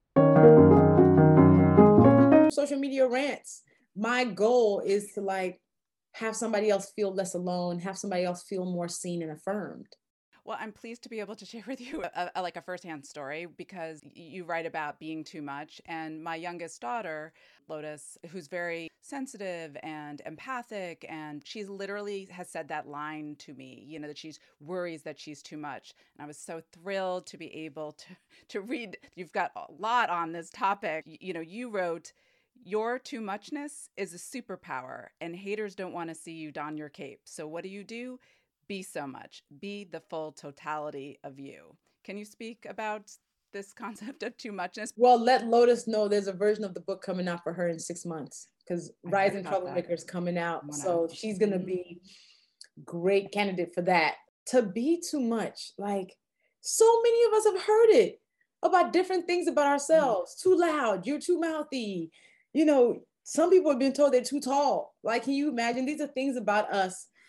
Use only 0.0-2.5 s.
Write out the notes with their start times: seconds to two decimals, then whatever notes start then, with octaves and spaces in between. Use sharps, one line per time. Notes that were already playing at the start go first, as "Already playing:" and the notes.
0.16 D#3 C#4 C#5
0.36 D#3
0.43 A#3 A#4
0.57 F#2
0.71 G#4
0.77 D#3
0.97 F#2 F#4
1.17 D#3
1.37 F#2
1.58 D#3
1.77 G#3 G#4
1.98 A#2
2.04 C#4 C#5
2.18 C#4
2.32 D#4 D#5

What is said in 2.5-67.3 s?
social media rants. My goal is to like have somebody else feel less alone, have somebody else feel more seen and affirmed. Well, I'm pleased to be able to share with you a, a, like a firsthand story because you write about being too much. And my youngest daughter, Lotus, who's very sensitive and empathic, and she's literally has said that line to me, you know, that she's worries that she's too much. And I was so thrilled to be able to to read. You've got a lot on this topic. You, you know, you wrote. Your too muchness is a superpower, and haters don't want to see you don your cape. So, what do you do? Be so much, be the full totality of you. Can you speak about this concept of too muchness? Well, let Lotus know there's a version of the book coming out for her in six months because Rising Troublemaker is coming out. So she's going to be great candidate for that. To be too much, like so many of us have heard it about different things about ourselves. Mm. Too loud, you're too mouthy. You know, some people have been told they're too tall. Like, can you imagine? These are things about us